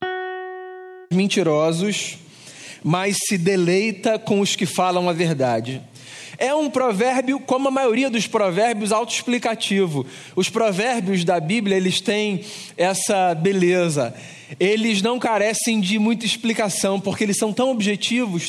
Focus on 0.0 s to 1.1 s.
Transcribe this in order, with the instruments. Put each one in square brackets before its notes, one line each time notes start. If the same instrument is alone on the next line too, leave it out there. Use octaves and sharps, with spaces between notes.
[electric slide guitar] F#4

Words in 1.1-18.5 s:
mentirosos, mas se deleita com os que falam a verdade. É um provérbio, como a maioria dos provérbios, autoexplicativo. Os provérbios da Bíblia, eles têm essa beleza. Eles não carecem de muita explicação, porque eles são tão objetivos,